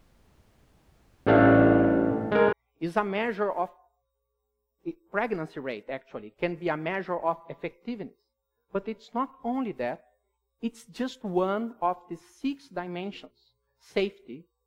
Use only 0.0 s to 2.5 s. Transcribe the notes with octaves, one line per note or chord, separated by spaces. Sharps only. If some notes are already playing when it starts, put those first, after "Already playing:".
A1 G3 A3 D4 F5
G#3 A#4